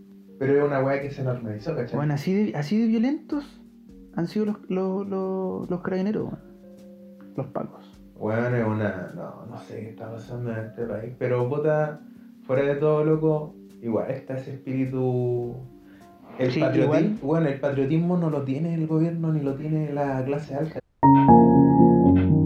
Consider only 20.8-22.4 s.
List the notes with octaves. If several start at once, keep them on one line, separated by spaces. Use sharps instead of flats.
C#3 A#5
F3 A#3 G#5
C#3
F3 A#3
F#2
D#3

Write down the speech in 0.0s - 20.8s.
Pero es una weá que se normalizó, ¿cachai? Bueno, así de, así de violentos han sido los, los, los, los carabineros, weón. los pacos. Weón, es una. No, no sé qué está pasando en este país. Pero, puta, fuera de todo, loco, igual está ese espíritu. El Sí, patriotismo. Bueno, el patriotismo no lo tiene el gobierno ni lo tiene la clase alta.